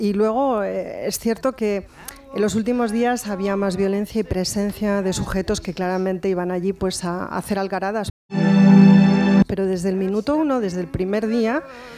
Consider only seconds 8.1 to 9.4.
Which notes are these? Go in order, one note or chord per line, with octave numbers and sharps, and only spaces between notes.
E2 E3 G3 A5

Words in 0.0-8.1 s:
Y luego eh, es cierto que en los últimos días había más violencia y presencia de sujetos que claramente iban allí pues a, a hacer algaradas.